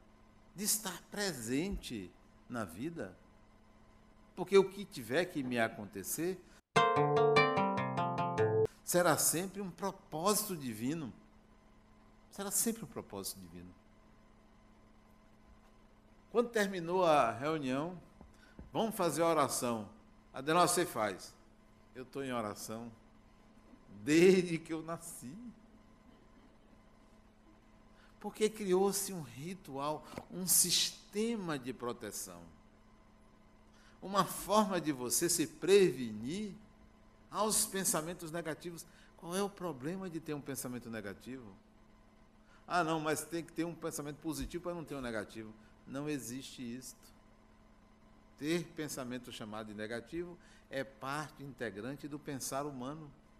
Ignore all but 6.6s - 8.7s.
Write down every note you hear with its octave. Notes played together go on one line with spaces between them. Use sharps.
A#3 C5
D3
A#3
C4 D5
G3
C3
F3
F3
A2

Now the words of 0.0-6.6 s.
de estar presente na vida. Porque o que tiver que me acontecer,